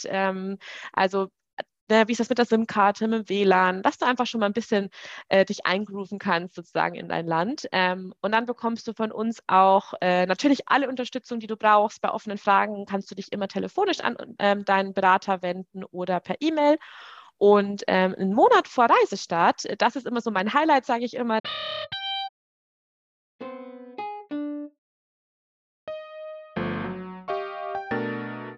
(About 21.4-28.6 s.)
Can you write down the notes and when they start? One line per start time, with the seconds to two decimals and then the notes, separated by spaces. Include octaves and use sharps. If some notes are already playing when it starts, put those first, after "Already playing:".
21.45 D5 D#5
21.93 G5
23.41 B3 C4 C5
23.98 G#4
24.31 D4
25.88 D#5
26.56 G1 F3 A3 B3
26.84 F#3
27.28 G4 D#5 F5 C#6
27.75 G5
27.91 B2 A3 D4 A#4 A6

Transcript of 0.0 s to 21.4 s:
Ähm, also wie ist das mit der SIM-Karte, mit dem WLAN, dass du einfach schon mal ein bisschen äh, dich eingrooven kannst sozusagen in dein Land. Ähm, und dann bekommst du von uns auch äh, natürlich alle Unterstützung, die du brauchst. Bei offenen Fragen kannst du dich immer telefonisch an ähm, deinen Berater wenden oder per E-Mail. Und ähm, einen Monat vor Reisestart, das ist immer so mein Highlight, sage ich immer,